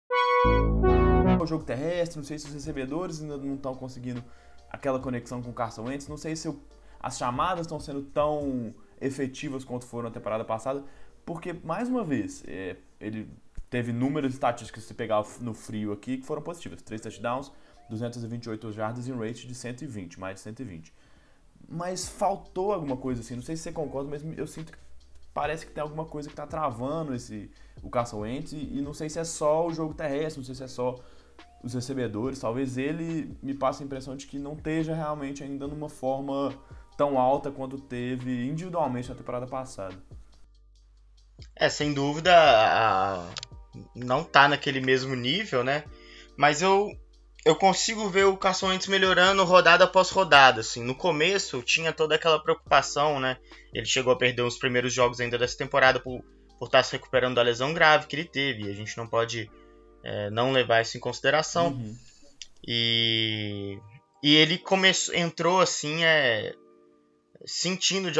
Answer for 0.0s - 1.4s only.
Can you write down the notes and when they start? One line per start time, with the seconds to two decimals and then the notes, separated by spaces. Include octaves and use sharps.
0.10 B4 C#6
0.44 A1
0.83 E2 F#4
1.24 B1 B2 F#3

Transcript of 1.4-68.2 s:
o jogo terrestre, não sei se os recebedores ainda não estão conseguindo aquela conexão com o Carson Wentz, não sei se as chamadas estão sendo tão efetivas quanto foram na temporada passada, porque, mais uma vez, é, ele teve números estatísticos, se pegar no frio aqui, que foram positivas. Três touchdowns, 228 jardas e um rate de 120, mais de 120. Mas faltou alguma coisa assim, não sei se você concorda, mas eu sinto que parece que tem alguma coisa que está travando esse, o Carson Wentz e, e, não sei se é só o jogo terrestre, não sei se é só os recebedores, talvez ele me passe a impressão de que não esteja realmente ainda numa forma tão alta quanto teve individualmente na temporada passada. É, sem dúvida, a... não tá naquele mesmo nível, né? Mas eu eu consigo ver o Carson Wentz melhorando rodada após rodada, assim. No começo tinha toda aquela preocupação, né? Ele chegou a perder os primeiros jogos ainda dessa temporada por, por estar tá se recuperando da lesão grave que ele teve. E a gente não pode é, não levar isso em consideração. Uhum. E, e ele começou, entrou assim, é, sentindo de